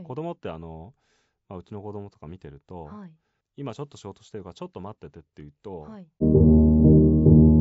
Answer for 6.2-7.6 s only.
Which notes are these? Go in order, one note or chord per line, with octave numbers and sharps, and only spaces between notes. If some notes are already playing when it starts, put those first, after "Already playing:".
Already playing: D#2 D#3 G3
D#2
D#3 G3
D#2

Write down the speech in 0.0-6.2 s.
子供ってあの、まあ、うちの子供とか見てると、はい。今ちょっと仕事してるからちょっと待っててって言うと、はい。